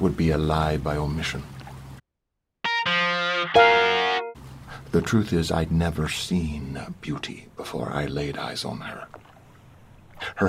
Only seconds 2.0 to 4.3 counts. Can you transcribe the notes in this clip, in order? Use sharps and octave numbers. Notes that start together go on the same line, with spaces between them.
A#4
F3
F#4 A#4 F5 G#5